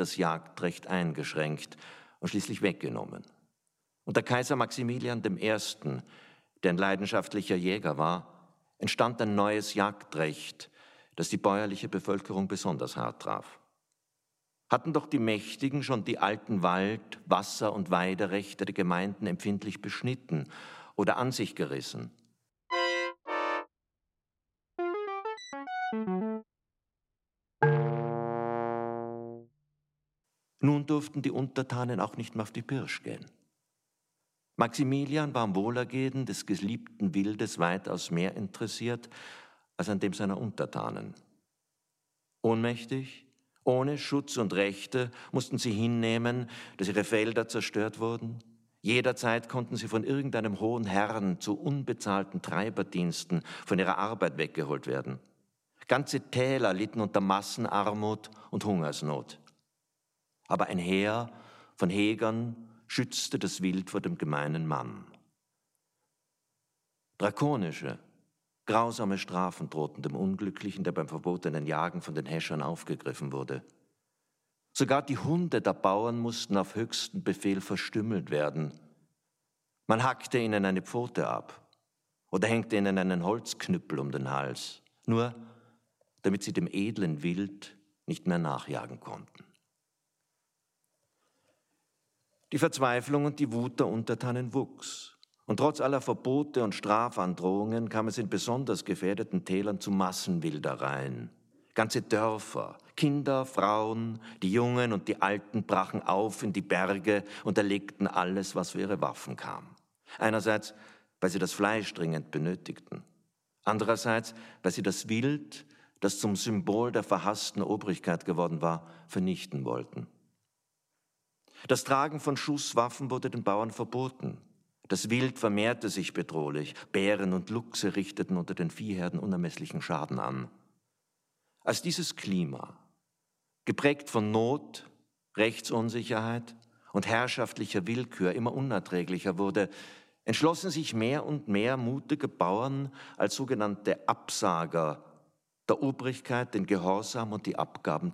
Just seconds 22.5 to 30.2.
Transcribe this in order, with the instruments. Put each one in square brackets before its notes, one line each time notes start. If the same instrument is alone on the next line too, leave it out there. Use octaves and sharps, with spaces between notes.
[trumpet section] F4 C5 B5
D#4 F4 A4 B4 C#5 D5
[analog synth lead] F4
G#4
G4
A4
B6
C#4
F#5
F#5
A3
F#3
A3
[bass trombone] A#2 [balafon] D3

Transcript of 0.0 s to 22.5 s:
das Jagdrecht eingeschränkt und schließlich weggenommen. Unter Kaiser Maximilian I., der ein leidenschaftlicher Jäger war, entstand ein neues Jagdrecht, das die bäuerliche Bevölkerung besonders hart traf hatten doch die Mächtigen schon die alten Wald-, Wasser- und Weiderechte der Gemeinden empfindlich beschnitten oder an sich gerissen.